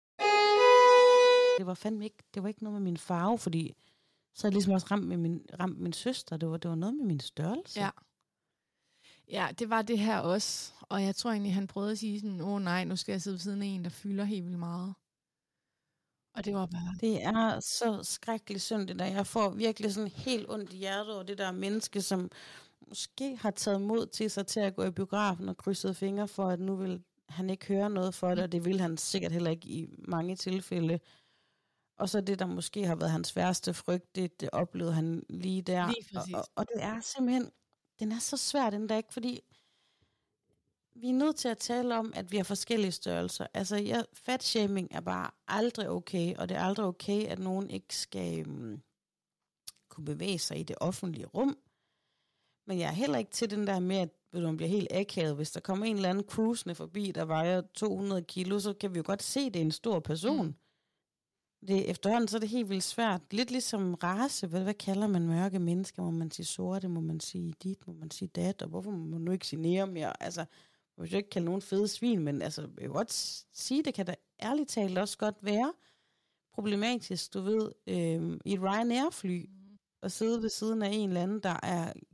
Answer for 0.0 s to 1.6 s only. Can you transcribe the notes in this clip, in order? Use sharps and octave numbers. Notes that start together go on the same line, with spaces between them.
G#4
B4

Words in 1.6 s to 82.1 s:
Det var fandme ikke, det var ikke noget med min farve, fordi så havde jeg ligesom også ramt, med min, ramt min søster. Det var, det var noget med min størrelse. Ja. Ja, det var det her også. Og jeg tror egentlig, han prøvede at sige sådan, åh oh, nej, nu skal jeg sidde ved siden af en, der fylder helt vildt meget. Og det var bare... Det er så skrækkeligt synd, det der. Jeg får virkelig sådan helt ondt i hjertet over det der menneske, som måske har taget mod til sig til at gå i biografen og krydset fingre for, at nu vil han ikke høre noget for det, og det vil han sikkert heller ikke i mange tilfælde. Og så det, der måske har været hans værste frygt, det, det oplevede han lige der. Lige og, og, og det er simpelthen, den er så svær den dag, fordi vi er nødt til at tale om, at vi har forskellige størrelser. Altså, ja, fatshaming er bare aldrig okay, og det er aldrig okay, at nogen ikke skal um, kunne bevæge sig i det offentlige rum. Men jeg er heller ikke til den der med, at man bliver helt akavet. Hvis der kommer en eller anden cruisende forbi, der vejer 200 kilo, så kan vi jo godt se, at det er en stor person. Mm. Det, efterhånden så er det helt vildt svært. Lidt ligesom race. Hvad, hvad kalder man mørke mennesker? Må man sige sorte? Må man sige dit? Må man sige dat? Og hvorfor må man nu ikke sige nære mere? Altså, man jo ikke kalde nogen fede svin, men altså, jeg vil godt sige, det kan da ærligt talt også godt være problematisk, du ved, øh, i et Ryanair-fly, mm. at sidde ved siden af en eller anden, der er